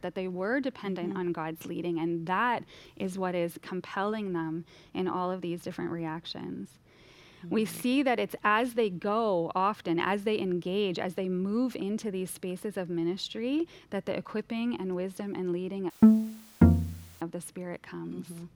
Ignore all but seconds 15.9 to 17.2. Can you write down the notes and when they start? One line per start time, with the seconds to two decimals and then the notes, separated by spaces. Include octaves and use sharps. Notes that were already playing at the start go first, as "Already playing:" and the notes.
16.02 A3
16.61 F2 E3 A#3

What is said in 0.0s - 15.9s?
that they were dependent mm-hmm. on God's leading. And that is what is compelling them in all of these different reactions. Mm-hmm. We see that it's as they go often, as they engage, as they move into these spaces of ministry, that the equipping and wisdom and leading